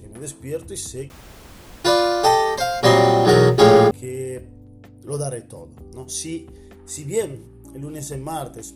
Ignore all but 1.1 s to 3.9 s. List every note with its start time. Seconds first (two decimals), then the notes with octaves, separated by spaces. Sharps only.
1.85 F4 B4 D5
2.24 G4 A4 D#5 A5
2.58 C5 F5
2.83 A#2 F#3 G3 C4 D#5 C6
3.25 B1 E2 F#3 A#4 F#5
3.58 A#1 A2 G#3 G4 C#5 F5